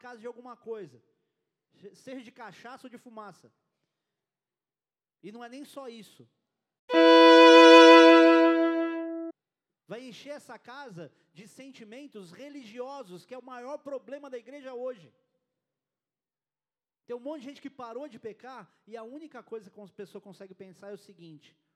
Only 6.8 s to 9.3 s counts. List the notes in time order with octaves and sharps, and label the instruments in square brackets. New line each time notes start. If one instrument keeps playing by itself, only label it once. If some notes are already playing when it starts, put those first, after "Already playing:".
[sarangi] E4 [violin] B4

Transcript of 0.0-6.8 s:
casa de alguma coisa, seja de cachaça ou de fumaça. E não é nem só isso.